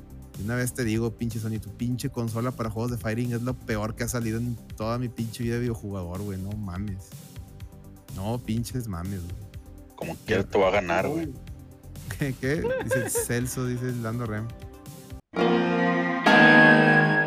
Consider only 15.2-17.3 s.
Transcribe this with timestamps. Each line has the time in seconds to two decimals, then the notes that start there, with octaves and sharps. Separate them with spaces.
15.36 F3 A#3 C4 F4 A#4
16.26 D#3 G#3 A#3 B3 A#4 A5 G#6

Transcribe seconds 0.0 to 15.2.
Una vez te digo, pinche Sony, tu pinche consola para juegos de fighting es lo peor que ha salido en toda mi pinche vida de videojugador, güey. No mames. No, pinches mames, güey. Como quiera te va a ganar, güey. ¿Qué? ¿Qué? Dice Celso, dice Lando Rem.